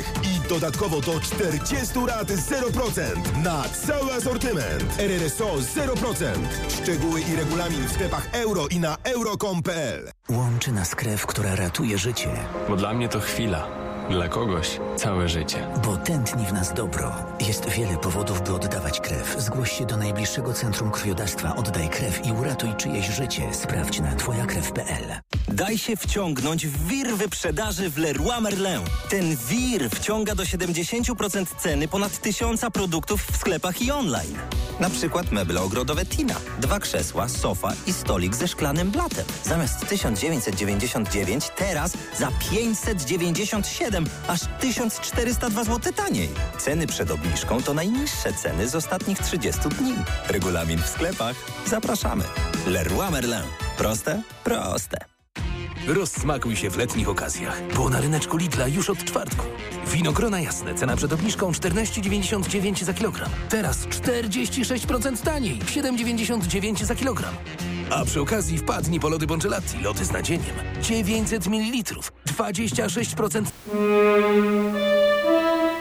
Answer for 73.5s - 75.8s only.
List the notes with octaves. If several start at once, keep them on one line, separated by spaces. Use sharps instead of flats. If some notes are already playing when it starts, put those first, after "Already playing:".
G#3
D5
E4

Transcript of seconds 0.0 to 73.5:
I dodatkowo do 40 rat 0% na cały asortyment. RRSO 0%. Szczegóły i regulamin w sklepach euro i na euro.com.pl. Łączy nas krew, która ratuje życie. Bo dla mnie to chwila, dla kogoś całe życie. Bo tętni w nas dobro. Jest wiele powodów, by oddawać krew. Zgłoś się do najbliższego centrum krwiodawstwa. Oddaj krew i uratuj czyjeś życie. Sprawdź na twojakrew.pl. Daj się wciągnąć w wir wyprzedaży w Leroy Merlin. Ten wir wciąga do 70% ceny ponad tysiąca produktów w sklepach i online. Na przykład meble ogrodowe Tina, dwa krzesła, sofa i stolik ze szklanym blatem. Zamiast 1999 teraz za 597, aż 1402 zł taniej. Ceny przed obniżką to najniższe ceny z ostatnich 30 dni. Regulamin w sklepach. Zapraszamy. Leroy Merlin. Proste? Proste. Rozsmakuj się w letnich okazjach, bo na ryneczku Lidla już od czwartku. Winogrona jasne, cena przed obniżką 14,99 za kilogram. Teraz 46% taniej, 7,99 za kilogram. A przy okazji wpadnij po lody Bongelatti, lody z nadzieniem. 900 ml, 26%